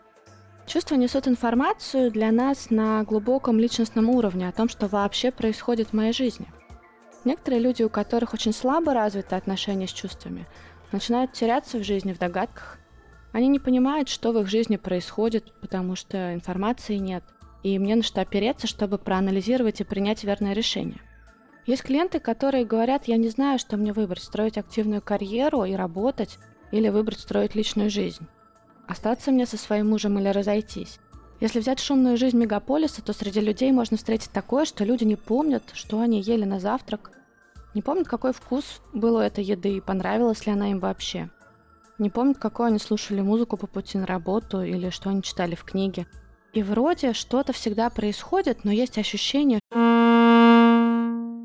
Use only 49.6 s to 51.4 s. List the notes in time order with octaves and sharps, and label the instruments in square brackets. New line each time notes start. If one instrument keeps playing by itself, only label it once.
[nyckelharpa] A#3